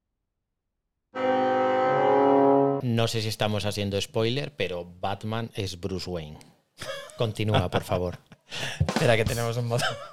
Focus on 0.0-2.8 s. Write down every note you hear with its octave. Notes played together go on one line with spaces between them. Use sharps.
G#2 B2 C4
C#3